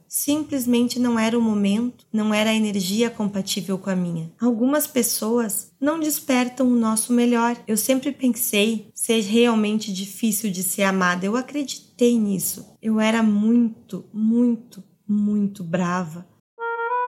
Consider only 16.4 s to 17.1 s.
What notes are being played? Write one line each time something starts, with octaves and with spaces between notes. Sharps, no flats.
A#4
A#4
B4